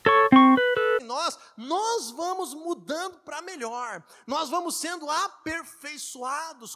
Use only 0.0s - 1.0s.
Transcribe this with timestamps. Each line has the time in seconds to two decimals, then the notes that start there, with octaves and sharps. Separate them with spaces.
0.06 A4 C#5 C#6
0.32 C4 C#6
0.57 B4
0.77 A4 B4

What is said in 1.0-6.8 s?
em nós, nós vamos mudando para melhor, nós vamos sendo aperfeiçoados,